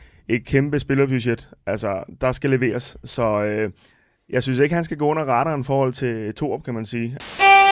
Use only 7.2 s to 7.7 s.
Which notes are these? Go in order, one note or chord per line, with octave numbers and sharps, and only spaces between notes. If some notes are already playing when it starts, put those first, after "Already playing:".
G4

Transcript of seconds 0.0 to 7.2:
et kæmpe spillerbudget. Altså, der skal leveres. Så øh, jeg synes ikke, han skal gå under radaren i forhold til Torup, kan man sige.